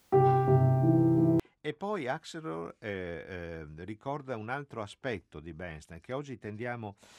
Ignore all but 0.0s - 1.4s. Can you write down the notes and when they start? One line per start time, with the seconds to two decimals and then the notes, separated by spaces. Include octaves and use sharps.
0.12 C3 G4
0.47 C3
0.83 E3
1.18 E3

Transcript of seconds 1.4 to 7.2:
E poi Axelrod eh, eh, ricorda un altro aspetto di Bernstein che oggi tendiamo